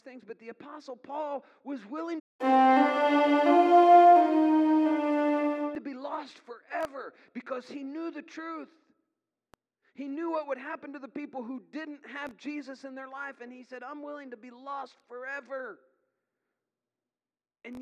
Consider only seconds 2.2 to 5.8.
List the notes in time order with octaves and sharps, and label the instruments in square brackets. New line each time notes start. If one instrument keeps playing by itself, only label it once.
[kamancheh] C4
D4
F4
D#4
D4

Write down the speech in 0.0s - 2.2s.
things, but the Apostle Paul was willing